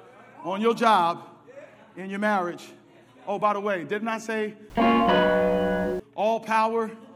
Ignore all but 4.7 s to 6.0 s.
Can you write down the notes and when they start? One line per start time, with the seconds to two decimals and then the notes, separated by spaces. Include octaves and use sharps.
4.77 A#3 C#4 F4
5.07 G2 F#3 B4 D#5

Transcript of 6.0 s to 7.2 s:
all power